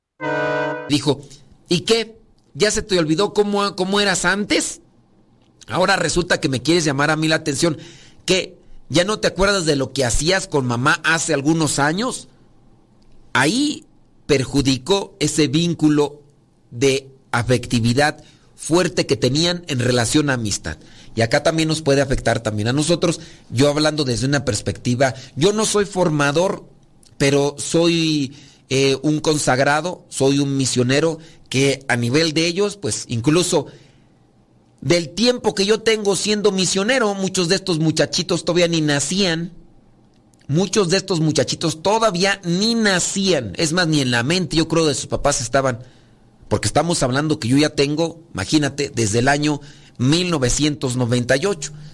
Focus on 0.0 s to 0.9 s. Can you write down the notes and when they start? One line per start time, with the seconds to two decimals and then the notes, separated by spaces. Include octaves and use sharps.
0.22 D3 D#4 B4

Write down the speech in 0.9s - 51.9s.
dijo, ¿y qué? ¿Ya se te olvidó cómo, cómo eras antes? Ahora resulta que me quieres llamar a mí la atención. ¿Qué? ¿Ya no te acuerdas de lo que hacías con mamá hace algunos años? Ahí perjudicó ese vínculo de afectividad fuerte que tenían en relación a amistad. Y acá también nos puede afectar también a nosotros. Yo hablando desde una perspectiva, yo no soy formador, pero soy eh, un consagrado, soy un misionero que a nivel de ellos, pues incluso del tiempo que yo tengo siendo misionero, muchos de estos muchachitos todavía ni nacían. Muchos de estos muchachitos todavía ni nacían. Es más, ni en la mente yo creo de sus papás estaban porque estamos hablando que yo ya tengo, imagínate, desde el año 1998.